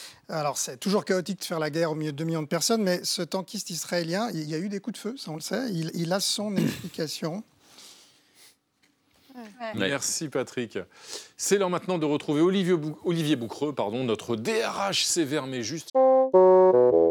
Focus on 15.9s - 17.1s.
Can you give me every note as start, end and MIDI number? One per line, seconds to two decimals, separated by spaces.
15.95 16.23 60
16.34 16.72 54
16.73 16.91 47
16.91 17.09 40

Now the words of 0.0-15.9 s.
Alors, c'est toujours chaotique de faire la guerre au milieu de 2 millions de personnes, mais ce tankiste israélien, il y a eu des coups de feu, ça on le sait, il, a son explication. Merci Patrick. C'est l'heure maintenant de retrouver Olivier, Olivier Boucreux, pardon, notre DRH sévère mais juste.